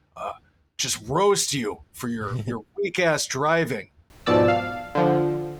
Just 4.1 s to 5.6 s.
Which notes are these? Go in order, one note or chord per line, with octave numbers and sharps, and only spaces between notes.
G#2 B2 F3 D5 A5 E6
F5
D3 F3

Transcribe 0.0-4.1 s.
uh, just roast you for your, your weak ass driving?